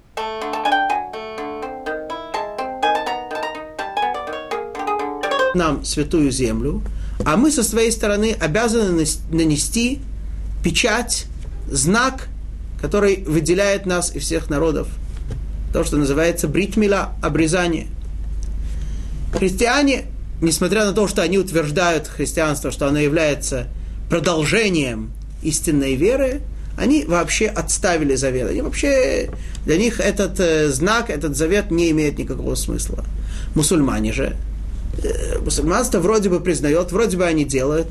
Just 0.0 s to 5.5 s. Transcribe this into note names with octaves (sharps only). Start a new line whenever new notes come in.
A3 A5
D3
A5
D4 G#5
G5
F#3 G#5
A3
D3
C4
D#3
E4
G#3 A5
C4
D#3 G#5
A5
B3 A#5
D#3 A5
A#5
D#4
G3 A5
G#5
B3
D5
D#3
C#5
A#3 G#4
D3 G4
G#4
D3
G3 D5
C#5
C5